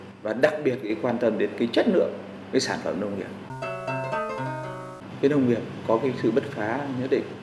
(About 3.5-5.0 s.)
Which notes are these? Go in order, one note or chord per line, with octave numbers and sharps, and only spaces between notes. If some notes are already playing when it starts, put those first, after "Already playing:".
Already playing: C3
F#3 E5
C3 E5
C5
A3 D#5
C5
C3
D#4
F#3